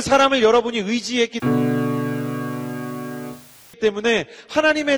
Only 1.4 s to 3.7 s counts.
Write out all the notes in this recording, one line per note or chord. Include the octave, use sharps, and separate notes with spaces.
B2 D3